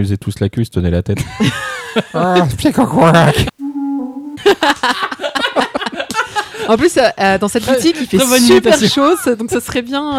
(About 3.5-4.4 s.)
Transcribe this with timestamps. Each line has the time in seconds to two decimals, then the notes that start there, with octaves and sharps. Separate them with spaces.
3.59 C#4
3.68 D4
3.75 C#4
3.99 B3
4.06 C4
4.14 C#4
4.22 D4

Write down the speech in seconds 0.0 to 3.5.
ils faisaient tous la queue, ils se tenaient la tête.